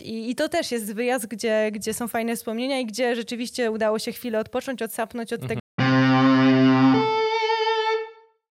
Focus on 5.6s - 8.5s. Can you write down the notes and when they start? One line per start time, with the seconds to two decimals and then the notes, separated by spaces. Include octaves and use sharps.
5.80 C3
6.94 A4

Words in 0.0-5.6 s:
I, I to też jest wyjazd, gdzie, gdzie są fajne wspomnienia i gdzie rzeczywiście udało się chwilę odpocząć, odsapnąć od mhm.